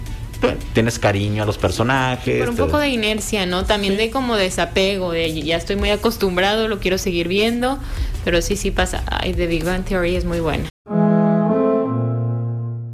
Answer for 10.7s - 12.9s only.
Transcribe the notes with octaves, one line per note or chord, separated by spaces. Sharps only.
E3 G#3
A3 C4
A#2